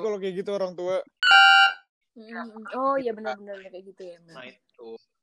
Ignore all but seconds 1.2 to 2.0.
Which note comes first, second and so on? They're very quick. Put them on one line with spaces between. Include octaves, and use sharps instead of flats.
F#6 F6 G5